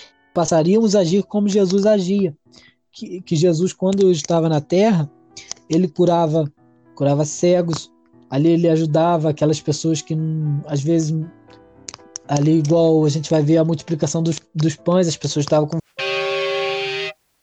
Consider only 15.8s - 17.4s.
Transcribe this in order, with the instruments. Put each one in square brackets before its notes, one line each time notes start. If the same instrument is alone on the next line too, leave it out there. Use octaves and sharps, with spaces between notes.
[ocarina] G4 [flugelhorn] C#5 [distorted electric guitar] D#5 G5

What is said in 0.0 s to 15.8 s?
passaríamos a agir como Jesus agia. Que, que Jesus, quando estava na terra, ele curava, curava cegos, ali ele ajudava aquelas pessoas que às vezes ali igual a gente vai ver a multiplicação dos, dos pães, as pessoas estavam com